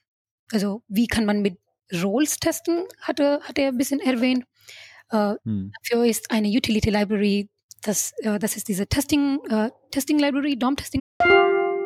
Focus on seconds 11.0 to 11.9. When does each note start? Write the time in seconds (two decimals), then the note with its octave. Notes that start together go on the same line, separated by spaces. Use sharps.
11.20 F5
11.25 F4
11.30 G4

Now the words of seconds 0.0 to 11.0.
also wie kann man mit Roles testen, hatte, hat er ein bisschen erwähnt. Hm. Dafür ist eine Utility Library, das, äh, das ist diese Testing, äh, Testing Library, DOM Testing